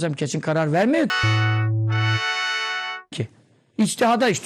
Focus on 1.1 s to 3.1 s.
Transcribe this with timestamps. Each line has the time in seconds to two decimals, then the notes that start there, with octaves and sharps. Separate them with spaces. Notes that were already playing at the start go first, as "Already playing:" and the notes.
Already playing: B3 F#4 A4 F#5
1.23 A2
1.89 A3 F#4 A4 F#5